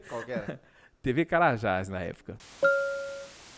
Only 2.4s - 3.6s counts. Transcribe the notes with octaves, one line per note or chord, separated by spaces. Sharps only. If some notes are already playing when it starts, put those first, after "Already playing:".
C#5 F6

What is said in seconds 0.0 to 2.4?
Qual que era? TV Carajás na época.